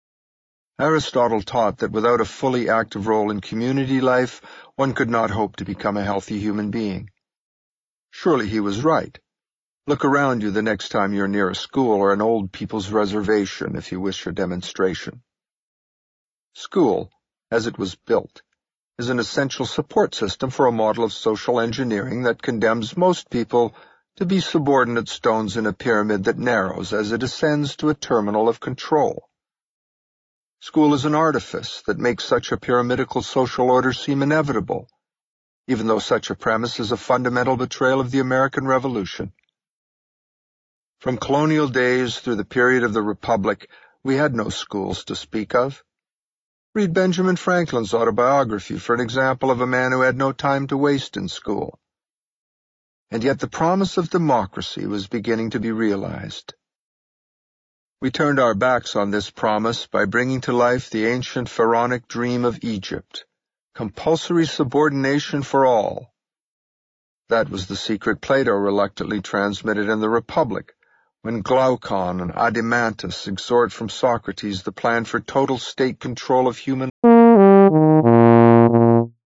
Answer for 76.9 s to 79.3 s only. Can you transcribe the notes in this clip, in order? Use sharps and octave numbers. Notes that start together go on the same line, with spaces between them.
A#3
G3
D#3
A#2
A#2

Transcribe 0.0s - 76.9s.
Aristotle taught that without a fully active role in community life, one could not hope to become a healthy human being. Surely he was right. Look around you the next time you're near a school or an old people's reservation if you wish a demonstration. School, as it was built, is an essential support system for a model of social engineering that condemns most people to be subordinate stones in a pyramid that narrows as it ascends to a terminal of control. School is an artifice that makes such a pyramidical social order seem inevitable, even though such a premise is a fundamental betrayal of the American Revolution. From colonial days through the period of the Republic, we had no schools to speak of. Read Benjamin Franklin's autobiography for an example of a man who had no time to waste in school. And yet the promise of democracy was beginning to be realized. We turned our backs on this promise by bringing to life the ancient pharaonic dream of Egypt, compulsory subordination for all. That was the secret Plato reluctantly transmitted in the Republic, when Glaucon and Adeimantus exhort from Socrates the plan for total state control of human